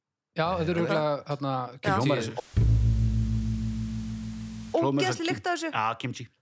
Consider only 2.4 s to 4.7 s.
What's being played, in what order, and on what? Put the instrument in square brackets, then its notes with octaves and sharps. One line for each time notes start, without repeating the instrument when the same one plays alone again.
[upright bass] A#1 A2